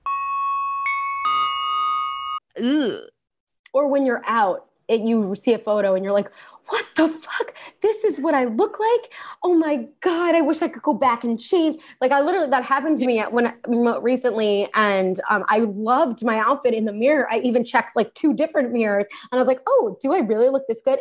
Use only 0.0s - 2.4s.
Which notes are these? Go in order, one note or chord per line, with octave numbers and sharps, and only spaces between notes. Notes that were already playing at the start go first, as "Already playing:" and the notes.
C#6
C#7
D#6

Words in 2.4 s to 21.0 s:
ugh. or when you're out and you see a photo and you're like, what the fuck? This is what I look like? Oh my God, I wish I could go back and change. Like, I literally, that happened to me at, when recently, and um, I loved my outfit in the mirror. I even checked like two different mirrors and I was like, oh, do I really look this good?